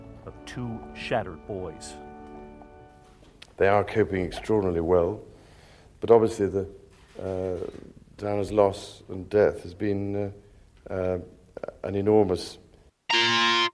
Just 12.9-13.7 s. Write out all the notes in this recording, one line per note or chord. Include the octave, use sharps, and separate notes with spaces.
F4 A#5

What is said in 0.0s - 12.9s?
of two shattered boys. They are coping extraordinarily well, but obviously the uh, Diana's loss and death has been uh, uh, an enormous